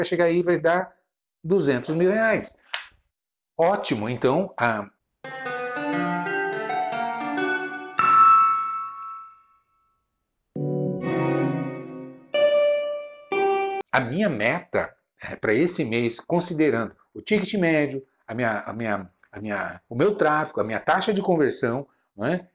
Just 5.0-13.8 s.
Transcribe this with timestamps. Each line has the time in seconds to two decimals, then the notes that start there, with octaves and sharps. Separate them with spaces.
5.24 C4
5.45 B3
5.76 D4
5.93 F3
6.26 G4
6.52 A3
6.69 F#5
6.92 A#3
7.20 D4
7.37 F#4
7.99 C#6 E6
10.56 D3 F#3 B3
11.03 C#3 E3 C4 D#4 F#4
12.34 D5
13.32 G4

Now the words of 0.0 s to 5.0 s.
chegar aí e vai dar 200 mil reais. Ótimo, então a,